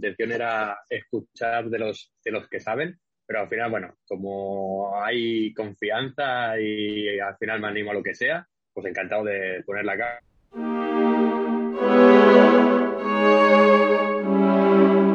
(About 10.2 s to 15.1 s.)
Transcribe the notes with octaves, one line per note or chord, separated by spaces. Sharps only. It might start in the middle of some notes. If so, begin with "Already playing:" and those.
A#3 D#4 G4
G#3 B3 E4 G4 C#5
G#3 D#4 G#4 C#5
G3 C#4 E4